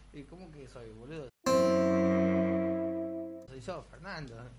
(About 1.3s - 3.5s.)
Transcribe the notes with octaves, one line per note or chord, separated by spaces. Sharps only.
F#2 C4 E4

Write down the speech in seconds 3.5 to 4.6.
Soy yo, Fernando.